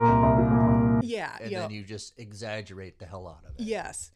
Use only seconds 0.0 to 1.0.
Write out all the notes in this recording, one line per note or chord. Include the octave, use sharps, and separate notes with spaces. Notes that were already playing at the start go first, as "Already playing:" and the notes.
Already playing: A#2 A#4
C2
C2
A#3
A#2
C2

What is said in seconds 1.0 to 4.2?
Yeah, And yeah. then you just exaggerate the hell out of it. Yes.